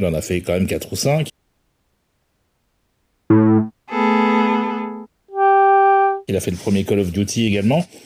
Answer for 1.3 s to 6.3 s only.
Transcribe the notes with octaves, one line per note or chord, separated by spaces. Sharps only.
A2
A3 B3 G#4 A4
G4